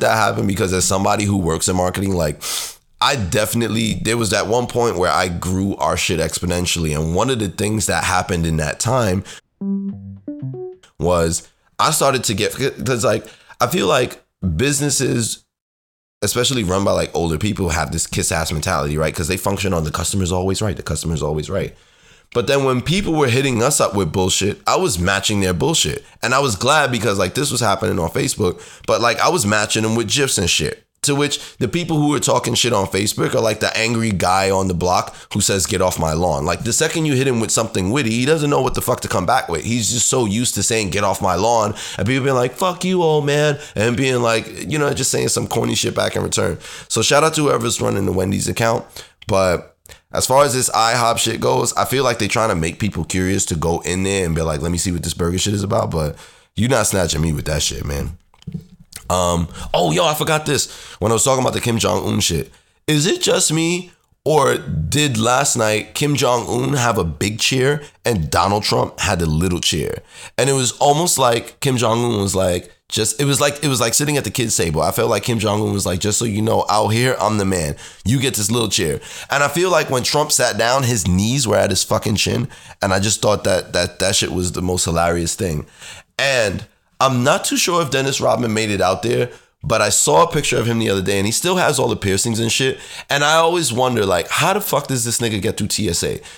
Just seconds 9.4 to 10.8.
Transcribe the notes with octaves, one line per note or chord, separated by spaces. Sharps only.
G3
G2
D4
C3
F#4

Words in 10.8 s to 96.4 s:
was I started to get because like I feel like businesses especially run by like older people, have this kiss ass mentality, right? Because they function on the customer's always right. The customer's always right. But then when people were hitting us up with bullshit, I was matching their bullshit. And I was glad because like this was happening on Facebook, but like I was matching them with GIFs and shit. To which the people who are talking shit on Facebook are like the angry guy on the block who says, get off my lawn. Like the second you hit him with something witty, he doesn't know what the fuck to come back with. He's just so used to saying, get off my lawn. And people being like, fuck you, old man. And being like, you know, just saying some corny shit back in return. So shout out to whoever's running the Wendy's account. But as far as this IHOP shit goes, I feel like they're trying to make people curious to go in there and be like, let me see what this burger shit is about. But you're not snatching me with that shit, man. Um, oh, yo, I forgot this when I was talking about the Kim Jong Un shit. Is it just me, or did last night Kim Jong Un have a big chair and Donald Trump had a little chair? And it was almost like Kim Jong Un was like, just it was like it was like sitting at the kids' table. I felt like Kim Jong Un was like, just so you know, out here I'm the man. You get this little chair. And I feel like when Trump sat down, his knees were at his fucking chin, and I just thought that that that shit was the most hilarious thing. And I'm not too sure if Dennis Rodman made it out there, but I saw a picture of him the other day and he still has all the piercings and shit. And I always wonder, like, how the fuck does this nigga get through TSA?